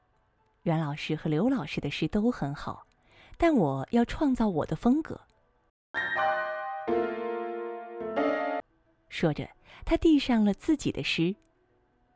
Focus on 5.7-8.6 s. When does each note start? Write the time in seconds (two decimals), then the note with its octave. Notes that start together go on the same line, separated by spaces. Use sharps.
5.94 G6 A6 A#6
6.16 D#5 G5 C6 D6 F#6
6.87 A3 A#3 F4
8.00 A3
8.16 C#4 D4 A4 D#5 F5